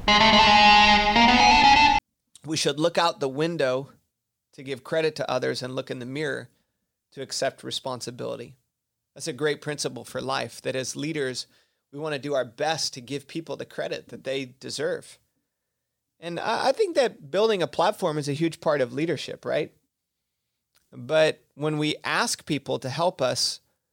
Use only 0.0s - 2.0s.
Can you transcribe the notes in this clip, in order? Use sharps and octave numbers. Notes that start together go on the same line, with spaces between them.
G#3
A3
G#3
A3
G#3
A#3
B3
C#4
D4
C#4
D4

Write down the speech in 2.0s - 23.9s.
we should look out the window to give credit to others and look in the mirror to accept responsibility. That's a great principle for life that as leaders, we want to do our best to give people the credit that they deserve. And I think that building a platform is a huge part of leadership, right? But when we ask people to help us